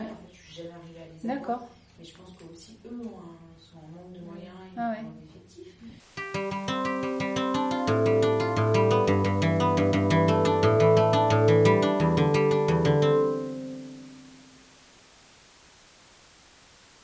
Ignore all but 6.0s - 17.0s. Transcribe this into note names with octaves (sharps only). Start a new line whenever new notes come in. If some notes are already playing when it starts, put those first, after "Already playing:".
G4
G3
G3
C4
G4
G3
G3
C4
D4
F4
A2
G3
D4
F4
A2
G3
B3
G2
G2
E3
B3
G2
G2
E3
A3
D4
A2
E3
A3
D4
A2
E3
G3
D4
E2
D3
G3
D4
E2
D3
C4